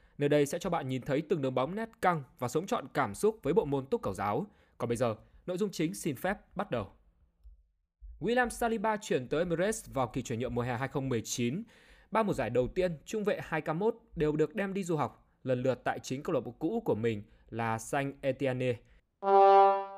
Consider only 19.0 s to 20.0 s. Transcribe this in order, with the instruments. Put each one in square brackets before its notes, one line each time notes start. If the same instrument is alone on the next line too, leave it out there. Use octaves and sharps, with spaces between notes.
[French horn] G3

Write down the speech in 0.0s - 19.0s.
Nơi đây sẽ cho bạn nhìn thấy từng đường bóng nét căng và sống trọn cảm xúc với bộ môn túc cầu giáo. Còn bây giờ, nội dung chính xin phép bắt đầu. William Saliba chuyển tới Emirates vào kỳ chuyển nhượng mùa hè 2019. Ba mùa giải đầu tiên, trung vệ 2K1 đều được đem đi du học, lần lượt tại chính câu lạc bộ cũ của mình là Saint Etienne,